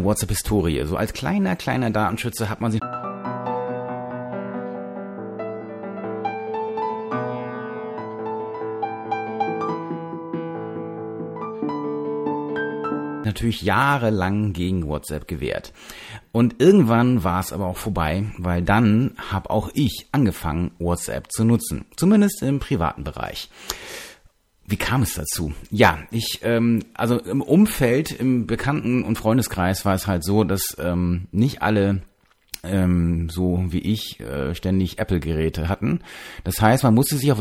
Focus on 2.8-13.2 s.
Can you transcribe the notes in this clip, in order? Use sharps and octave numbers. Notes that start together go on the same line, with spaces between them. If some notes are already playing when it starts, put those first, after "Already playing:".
B2 E6
E6
G3 D6
B2 B5
B3 A5
B2
B2
B2
G3
B3
G3
G3
A2
A2 E5
A2
D5
G3
E5
A2
A3 G5
A3
A5
A3
A5
B5
A3
B2 D6
A3
A3
A3
A2 B5
A2
A5
A3
B5
A2
A2 G5
A2
G5
A3
G5
E3
D6
E3 B5
E3
E3
E3
A2
E3
A2
E3
B5
A3 D6
D3
B5
A3
A3
D3 A5
A3
G6
A3
E6
D3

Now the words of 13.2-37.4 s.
natürlich jahrelang gegen WhatsApp gewehrt. Und irgendwann war es aber auch vorbei, weil dann habe auch ich angefangen, WhatsApp zu nutzen. Zumindest im privaten Bereich. Wie kam es dazu? Ja, ich, ähm, also im Umfeld, im Bekannten- und Freundeskreis war es halt so, dass ähm, nicht alle ähm, so wie ich äh, ständig Apple-Geräte hatten. Das heißt, man musste sich auf